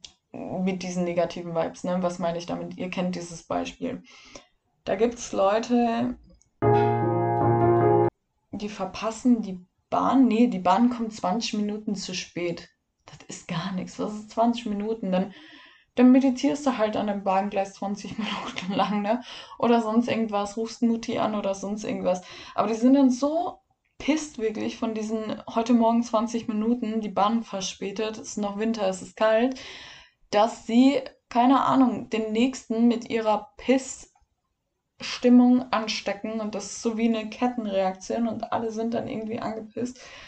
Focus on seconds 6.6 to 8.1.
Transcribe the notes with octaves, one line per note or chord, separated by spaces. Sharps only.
A#2 G#4
F3
A#2 F4
F4
F3 G#4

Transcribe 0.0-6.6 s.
mit diesen negativen Vibes, ne? Was meine ich damit? Ihr kennt dieses Beispiel. Da gibt es Leute,